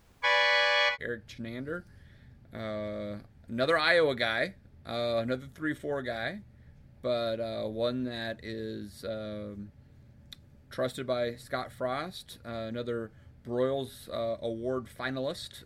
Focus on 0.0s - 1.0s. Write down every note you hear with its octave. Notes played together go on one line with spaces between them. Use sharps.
B4 D5 G#5 C#6